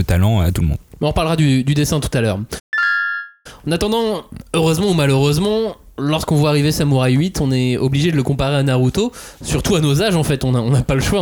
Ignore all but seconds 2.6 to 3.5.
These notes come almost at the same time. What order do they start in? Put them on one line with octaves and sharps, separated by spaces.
A6 F6 G#6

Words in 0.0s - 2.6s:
talent à tout le monde. On reparlera du, du dessin tout à l'heure.